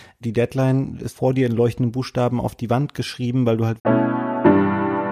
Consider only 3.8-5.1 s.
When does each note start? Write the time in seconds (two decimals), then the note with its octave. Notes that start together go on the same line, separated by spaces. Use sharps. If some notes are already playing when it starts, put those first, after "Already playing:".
3.85 B2 A3 C#4 E4
4.44 G2 E3 G3 D4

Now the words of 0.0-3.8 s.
Die Deadline ist vor dir in leuchtenden Buchstaben auf die Wand geschrieben, weil du halt